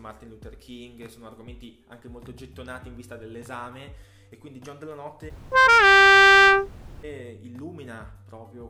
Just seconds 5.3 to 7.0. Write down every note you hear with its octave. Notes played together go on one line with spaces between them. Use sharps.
C5
A#4
G4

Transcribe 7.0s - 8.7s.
illumina proprio